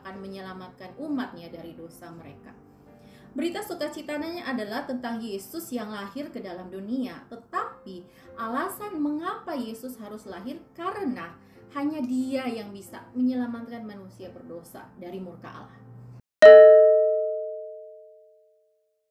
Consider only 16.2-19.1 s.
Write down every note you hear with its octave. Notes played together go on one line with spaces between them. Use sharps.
A4 D#5